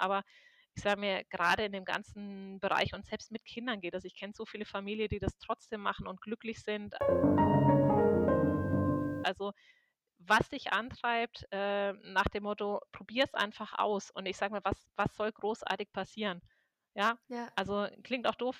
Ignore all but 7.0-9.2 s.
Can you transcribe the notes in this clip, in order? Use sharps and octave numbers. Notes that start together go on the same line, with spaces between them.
C#5
F2 C5
G1
G#3 A#5
C#3
G1 C#5
G#3
G#4
G#3 A#4
F2
D#3 C5
G1
G2
G1
G1